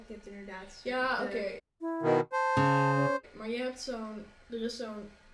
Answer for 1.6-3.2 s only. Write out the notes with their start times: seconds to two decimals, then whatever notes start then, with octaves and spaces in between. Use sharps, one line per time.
1.81 E4
2.02 B2 D#3
2.32 C5 A5
2.57 C#3
2.96 C#4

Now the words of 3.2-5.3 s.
Maar je hebt zo'n... Er is zo'n